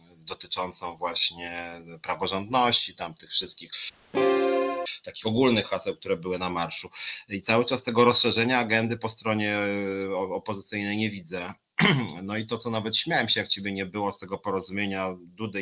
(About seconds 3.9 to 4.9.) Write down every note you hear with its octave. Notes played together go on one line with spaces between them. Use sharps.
C#4 F4 G4 C5